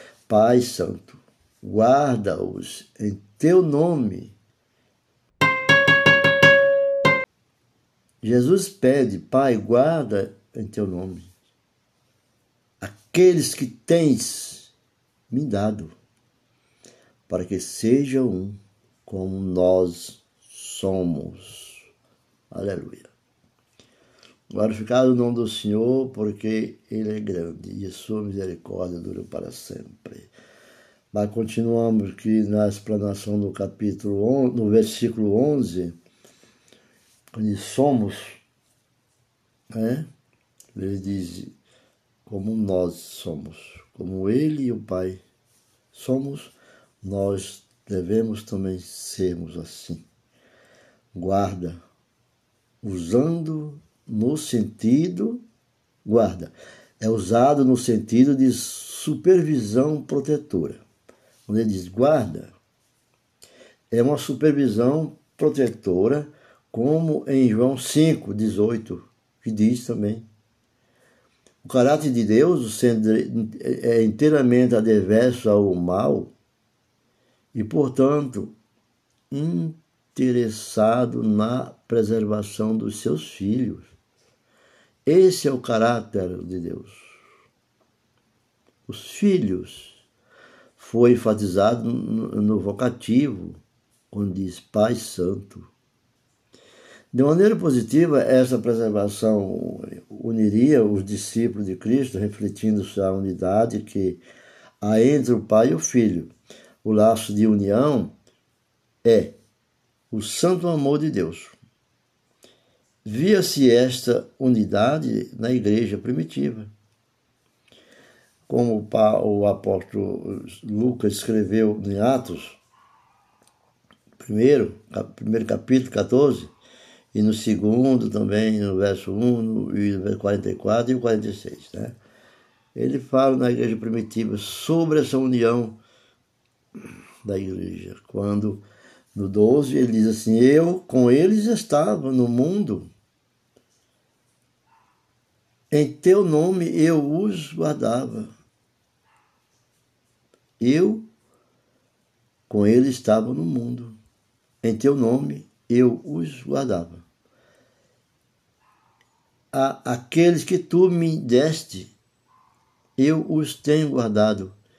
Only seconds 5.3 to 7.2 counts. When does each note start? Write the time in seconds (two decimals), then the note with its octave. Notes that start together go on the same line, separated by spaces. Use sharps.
5.41 C5
5.69 C#5
5.88 C#5
6.06 C#5
6.24 C#5
6.43 C#5
7.05 C5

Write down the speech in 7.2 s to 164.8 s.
Jesus pede, Pai, guarda em teu nome aqueles que tens me dado, para que sejam um como nós somos. Aleluia. Glorificado o nome do Senhor, porque Ele é grande e sua misericórdia dura para sempre. Mas continuamos aqui na explanação do capítulo 11, no versículo 11, onde somos, né? ele diz, como nós somos, como Ele e o Pai somos, nós devemos também sermos assim. Guarda, usando no sentido, guarda, é usado no sentido de supervisão protetora. Quando ele diz guarda, é uma supervisão protetora, como em João 5, 18, que diz também. O caráter de Deus, sendo é inteiramente adverso ao mal, e, portanto, interessado na preservação dos seus filhos. Esse é o caráter de Deus. Os filhos foi enfatizado no vocativo, quando diz Pai Santo. De maneira positiva, essa preservação uniria os discípulos de Cristo, refletindo a unidade que há entre o Pai e o Filho. O laço de união é o santo amor de Deus. Via-se esta unidade na igreja primitiva. Como o apóstolo Lucas escreveu em Atos, primeiro, primeiro capítulo 14, e no segundo também, no verso 1 e no verso 44 e o 46. Né? Ele fala na igreja primitiva sobre essa união da igreja, quando no 12 ele diz assim: Eu com eles estava no mundo em teu nome eu os guardava. Eu com ele estava no mundo. Em teu nome eu os guardava. A aqueles que tu me deste, eu os tenho guardado,